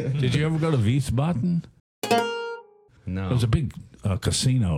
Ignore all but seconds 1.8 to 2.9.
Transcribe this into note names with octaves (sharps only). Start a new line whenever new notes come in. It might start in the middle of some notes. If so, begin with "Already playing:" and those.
G#4
A#3
A#4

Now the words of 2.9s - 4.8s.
No. It was a big uh, casino.